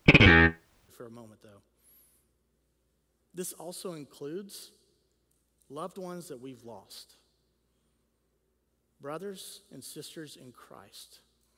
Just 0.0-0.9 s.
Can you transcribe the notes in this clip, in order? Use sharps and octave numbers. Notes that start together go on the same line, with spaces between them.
C#3
C3
G2
E2